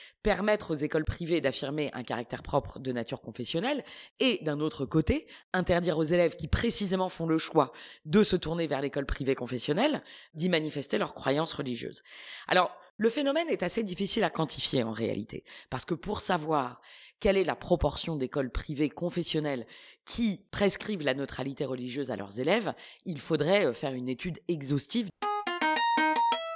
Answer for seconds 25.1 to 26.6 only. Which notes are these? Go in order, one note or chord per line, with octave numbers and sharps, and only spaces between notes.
G#4
F4
D#4
A#5
D#4
A#5
E5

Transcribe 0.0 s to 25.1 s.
permettre aux écoles privées d'affirmer un caractère propre de nature confessionnelle, et d'un autre côté interdire aux élèves qui précisément font le choix de se tourner vers l'école privée confessionnelle d'y manifester leurs croyances religieuses. Alors, le phénomène est assez difficile à quantifier en réalité, parce que pour savoir quelle est la proportion d'écoles privées confessionnelles qui prescrivent la neutralité religieuse à leurs élèves, il faudrait euh, faire une étude exhaustive